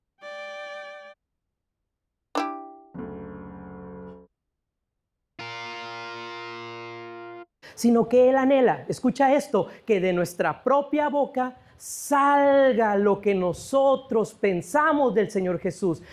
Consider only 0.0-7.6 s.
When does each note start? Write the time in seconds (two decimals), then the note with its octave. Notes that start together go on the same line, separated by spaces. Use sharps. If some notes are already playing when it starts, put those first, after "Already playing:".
0.22 D5 G5
2.35 D4 E4 G4
2.94 F#1 D2
5.39 F4 A#4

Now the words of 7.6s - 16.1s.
Sino que Él anhela, escucha esto, que de nuestra propia boca salga lo que nosotros pensamos del Señor Jesús.